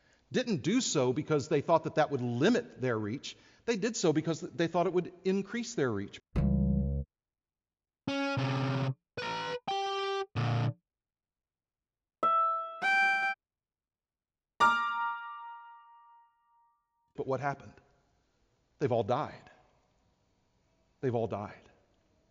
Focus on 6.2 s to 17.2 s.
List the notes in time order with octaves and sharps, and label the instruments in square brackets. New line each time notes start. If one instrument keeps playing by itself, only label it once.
[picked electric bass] C#2 [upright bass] E3 G3
[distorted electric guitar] C#4
C3 C#4
B4 A#5
G4 G5
A#2 D3
[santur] E5
[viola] G5
[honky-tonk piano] A#5 D6 F6